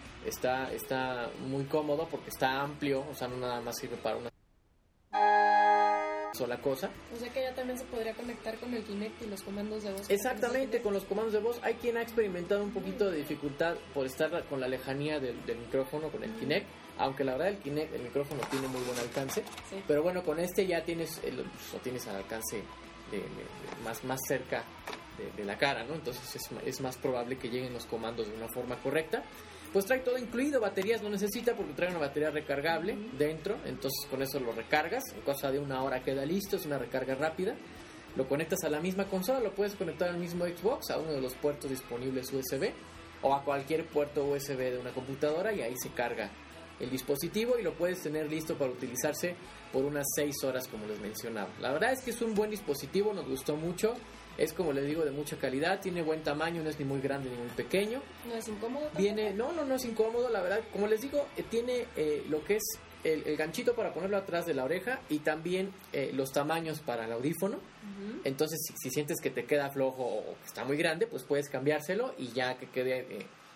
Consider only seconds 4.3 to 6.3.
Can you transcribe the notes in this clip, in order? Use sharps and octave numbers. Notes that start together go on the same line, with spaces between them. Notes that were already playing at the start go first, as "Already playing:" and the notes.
G#3 D#4 G#4 G5 G#5